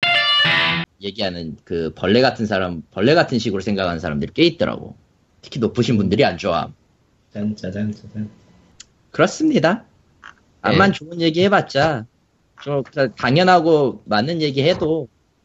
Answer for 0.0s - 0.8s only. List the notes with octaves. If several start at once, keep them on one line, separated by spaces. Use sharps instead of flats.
F5
D5
E2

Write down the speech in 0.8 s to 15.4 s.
얘기하는 그 벌레 같은 사람, 벌레 같은 식으로 생각하는 사람들이 꽤 있더라고. 특히 높으신 분들이 안 좋아. 짠짜잔 짜잔. 그렇습니다. 암만 네. 좋은 얘기 해봤자 좀 당연하고 맞는 얘기 해도